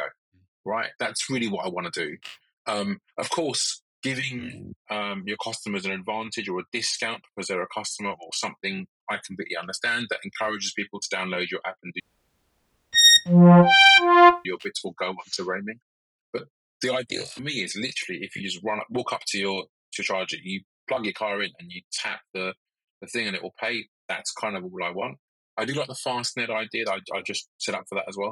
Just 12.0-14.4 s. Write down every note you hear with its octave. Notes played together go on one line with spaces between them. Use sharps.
A#6
F3
G5
F4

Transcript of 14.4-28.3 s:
your bits or go onto roaming. But the idea for me is literally if you just run up, walk up to your to charge it, you plug your car in and you tap the, the thing and it will pay. That's kind of all I want. I do like the Fastned idea. I, I just set up for that as well.